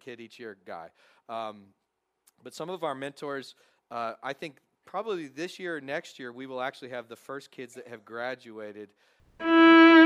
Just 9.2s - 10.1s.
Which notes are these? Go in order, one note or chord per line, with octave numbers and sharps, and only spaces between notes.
E4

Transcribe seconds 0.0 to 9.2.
kid each year guy. Um, but some of our mentors, uh, I think probably this year or next year, we will actually have the first kids that have graduated